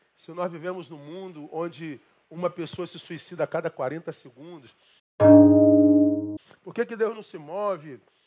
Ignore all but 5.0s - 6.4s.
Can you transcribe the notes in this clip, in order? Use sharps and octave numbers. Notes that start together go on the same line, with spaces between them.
G#2 D4 D#5